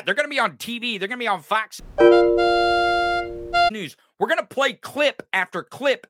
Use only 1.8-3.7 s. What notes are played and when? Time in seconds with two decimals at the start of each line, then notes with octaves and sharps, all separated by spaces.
1.98 F4 A#4 D5 G5
2.11 F5
2.38 F5
3.54 F5